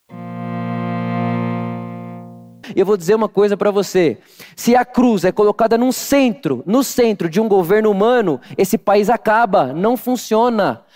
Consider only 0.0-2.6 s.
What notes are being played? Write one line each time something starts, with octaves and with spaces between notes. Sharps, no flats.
A#2 F3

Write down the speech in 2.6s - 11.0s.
E eu vou dizer uma coisa para você: se a cruz é colocada num centro, no centro de um governo humano, esse país acaba, não funciona.